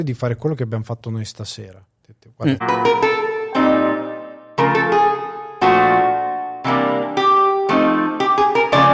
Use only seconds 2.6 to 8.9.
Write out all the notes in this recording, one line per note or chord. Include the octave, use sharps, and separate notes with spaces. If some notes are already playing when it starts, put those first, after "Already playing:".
Already playing: A#2 F#3 A#3
B4
A#4
A4
A#2 G3 C4 D#4
C#3 F3 A3 A#4
A4
G#4
A#2 F3 A3 D4 F#4
C3 E3 G3 A#3 D4
G4
F3 A3 C4 D#4
G4
G#4
A#4
C#3 F3 A3 C#4 D5